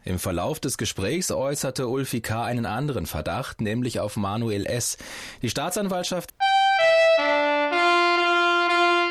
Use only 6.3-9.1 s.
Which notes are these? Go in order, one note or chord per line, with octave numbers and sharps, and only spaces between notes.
G5
E5
D4
F4
F4
F4